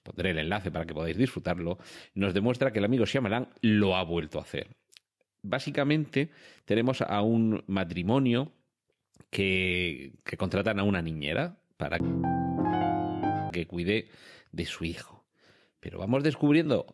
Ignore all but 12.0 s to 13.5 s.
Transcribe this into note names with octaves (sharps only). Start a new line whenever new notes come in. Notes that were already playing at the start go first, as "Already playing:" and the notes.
Already playing: F2 C3 E3
G5
G#2 F3
G#5
F#5
F5
G#2 D#3 G5